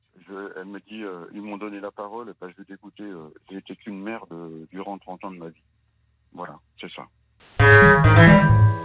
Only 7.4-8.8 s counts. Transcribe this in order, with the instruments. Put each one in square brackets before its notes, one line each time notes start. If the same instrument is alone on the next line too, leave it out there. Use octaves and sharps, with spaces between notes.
[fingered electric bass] G#2 [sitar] C#3
[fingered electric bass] D#3 G3
[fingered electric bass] G#2 [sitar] D#3
[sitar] E3
[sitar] G3 [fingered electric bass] G#3
[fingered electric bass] D#3
G#2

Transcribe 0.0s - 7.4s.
je- elle me dit, euh, ils m'ont donné la parole, et ben, je vais t'écouter, euh, j'ai été qu'une merde euh, durant 30 ans de ma vie. Voilà, c'est ça.